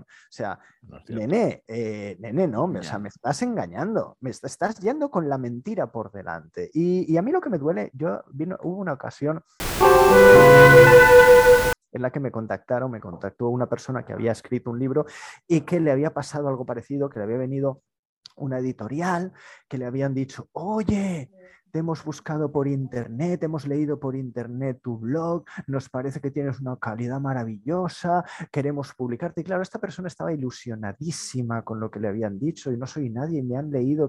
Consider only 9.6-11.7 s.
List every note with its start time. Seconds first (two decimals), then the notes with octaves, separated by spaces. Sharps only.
9.81 F#4 G4 C5 A5
10.10 G3 B4
10.31 A#2 C#3 F4
10.87 A5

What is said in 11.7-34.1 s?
en la que me contactaron, me contactó una persona que había escrito un libro y que le había pasado algo parecido, que le había venido una editorial, que le habían dicho, oye, te hemos buscado por internet, hemos leído por internet tu blog, nos parece que tienes una calidad maravillosa, queremos publicarte. Y claro, esta persona estaba ilusionadísima con lo que le habían dicho y no soy nadie, me han leído,